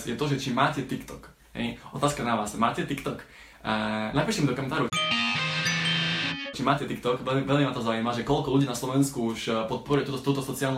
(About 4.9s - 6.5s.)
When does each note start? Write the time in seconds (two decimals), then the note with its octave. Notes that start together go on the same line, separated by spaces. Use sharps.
4.93 E3 D#5 D#6 D7 G7
5.12 A#3 G#5 A#5
5.35 E2 D#3 C5
5.65 E3 A6 C#7
5.85 G7
6.24 C#4